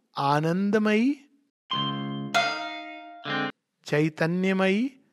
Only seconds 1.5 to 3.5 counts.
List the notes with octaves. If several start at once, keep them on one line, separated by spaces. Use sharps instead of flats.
C#2 G2 C6
D#4 F5
D3 G#3 C4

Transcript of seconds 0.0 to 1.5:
आनंदमयी,